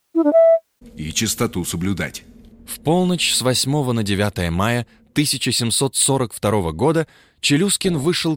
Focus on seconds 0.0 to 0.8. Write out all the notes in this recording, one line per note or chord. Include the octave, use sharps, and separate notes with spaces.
E4
D4
E5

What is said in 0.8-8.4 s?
и чистоту соблюдать. В полночь с 8 на 9 мая 1742 года Челюскин вышел